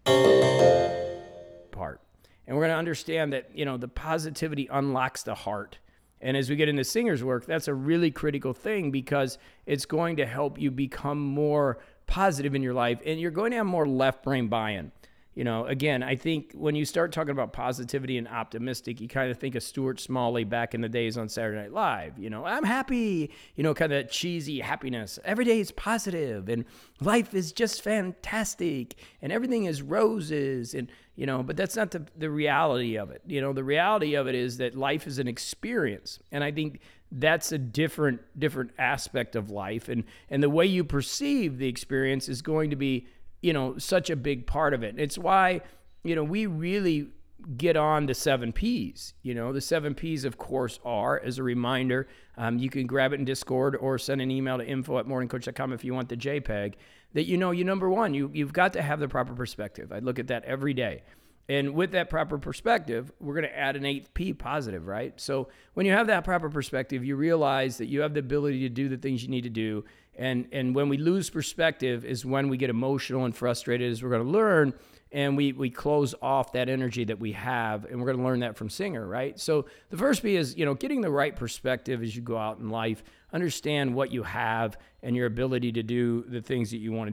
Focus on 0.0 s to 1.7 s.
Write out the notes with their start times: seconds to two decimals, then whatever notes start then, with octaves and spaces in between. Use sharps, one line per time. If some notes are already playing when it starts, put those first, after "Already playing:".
0.06 C3 C#4
0.25 C2
0.42 C3
0.59 F2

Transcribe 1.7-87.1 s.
part. And we're going to understand that, you know, the positivity unlocks the heart. And as we get into singer's work, that's a really critical thing because it's going to help you become more positive in your life and you're going to have more left brain buy in. You know, again, I think when you start talking about positivity and optimistic, you kind of think of Stuart Smalley back in the days on Saturday Night Live. You know, I'm happy, you know, kind of cheesy happiness. Every day is positive and life is just fantastic and everything is roses. And, you know, but that's not the, the reality of it. You know, the reality of it is that life is an experience. And I think that's a different different aspect of life and and the way you perceive the experience is going to be you know such a big part of it it's why you know we really get on the seven P's. You know, the seven P's, of course, are, as a reminder, um, you can grab it in Discord or send an email to info at morningcoach.com if you want the JPEG. That you know, you number one, you, you've got to have the proper perspective. I look at that every day. And with that proper perspective, we're going to add an eighth P positive, right? So when you have that proper perspective, you realize that you have the ability to do the things you need to do. And, and when we lose perspective is when we get emotional and frustrated, as we're going to learn, and we, we close off that energy that we have. And we're going to learn that from Singer, right? So the first B is, you know, getting the right perspective as you go out in life. Understand what you have and your ability to do the things that you want to